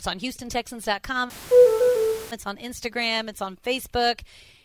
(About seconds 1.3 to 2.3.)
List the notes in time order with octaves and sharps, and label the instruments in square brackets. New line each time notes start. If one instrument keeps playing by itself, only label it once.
[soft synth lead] B4
A4
B4
A4